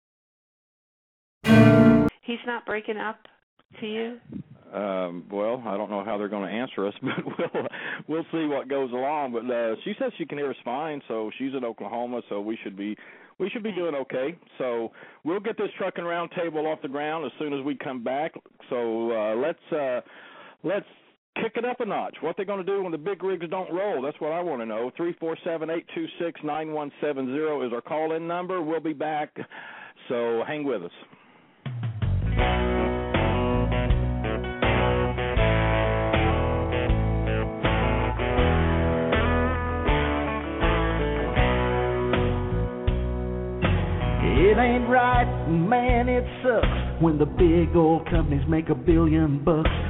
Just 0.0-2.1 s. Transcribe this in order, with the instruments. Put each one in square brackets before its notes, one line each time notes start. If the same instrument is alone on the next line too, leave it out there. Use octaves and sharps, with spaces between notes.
[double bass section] A#1 D3 A#3 [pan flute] A3